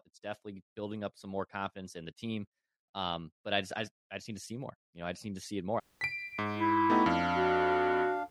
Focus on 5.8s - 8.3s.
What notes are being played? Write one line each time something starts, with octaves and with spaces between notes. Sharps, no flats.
B6 D7
G#2
E4
A3 B3 D#4 F#4 G4
F2 D4 F5
F#4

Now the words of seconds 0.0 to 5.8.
It's definitely building up some more confidence in the team. Um, but I just, I, I just need to see more. You know, I just need to see it more.